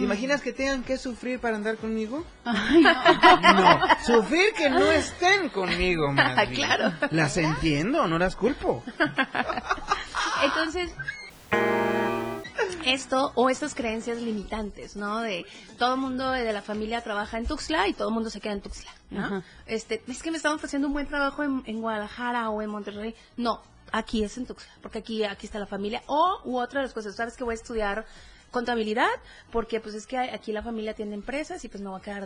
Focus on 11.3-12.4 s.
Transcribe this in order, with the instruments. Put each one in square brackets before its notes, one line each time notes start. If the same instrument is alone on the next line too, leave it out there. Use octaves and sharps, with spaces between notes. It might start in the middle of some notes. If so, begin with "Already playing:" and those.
[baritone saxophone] A#2 [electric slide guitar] G#3 [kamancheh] E4 G4 [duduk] A#4